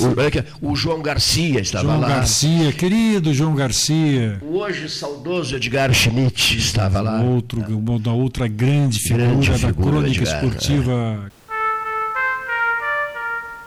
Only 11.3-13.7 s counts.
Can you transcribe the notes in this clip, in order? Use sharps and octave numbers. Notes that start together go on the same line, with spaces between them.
A4
A4
C5
A#4
D5
A#4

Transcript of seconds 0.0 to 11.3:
O, o, o, João Garcia estava João lá. João Garcia, querido João Garcia. O hoje saudoso Edgar Schmidt estava lá. Outro, uma da outra grande figura, grande da figura, crônica Edgar, esportiva né?